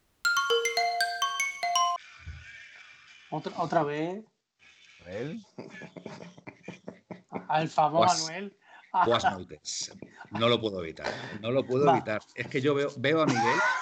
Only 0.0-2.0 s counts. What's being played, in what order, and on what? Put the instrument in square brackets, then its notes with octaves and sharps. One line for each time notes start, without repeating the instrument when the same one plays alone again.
[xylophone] F6
C#6
A#4
C7
F5
G6
C#6
C#7
F5
C6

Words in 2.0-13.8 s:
Otra, otra vez, Él, al famoso Pues- Manuel. Boas noites. No lo puedo evitar. No lo puedo Va. evitar. Es que yo veo, veo a Miguel,